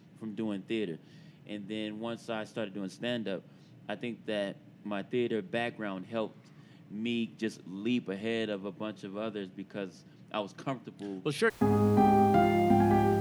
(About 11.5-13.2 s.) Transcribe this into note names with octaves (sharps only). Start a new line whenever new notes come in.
G#2 G#4 G#5
G#2 G4 G5
F3 F4 F5
G#2 G5
G#5
G4 G5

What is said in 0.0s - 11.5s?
from doing theater. And then once I started doing stand up, I think that my theater background helped me just leap ahead of a bunch of others because I was comfortable. Well, sure.